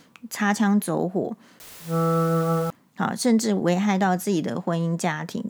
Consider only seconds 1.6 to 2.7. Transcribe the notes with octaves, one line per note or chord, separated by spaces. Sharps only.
E3